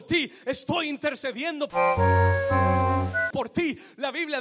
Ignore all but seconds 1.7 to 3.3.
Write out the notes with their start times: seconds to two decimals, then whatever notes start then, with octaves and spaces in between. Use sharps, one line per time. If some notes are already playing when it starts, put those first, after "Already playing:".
1.74 F3 C5 D5 G5
1.97 F#2 A#4 C#5
2.51 F#2 C4
3.12 E5 F#6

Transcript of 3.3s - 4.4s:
por ti. La Biblia